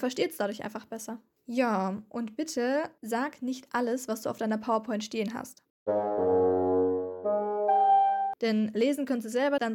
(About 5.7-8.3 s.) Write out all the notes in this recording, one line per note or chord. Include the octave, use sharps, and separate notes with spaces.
G#2
F#2
G#3
G5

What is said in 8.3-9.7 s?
Denn lesen können sie selber, dann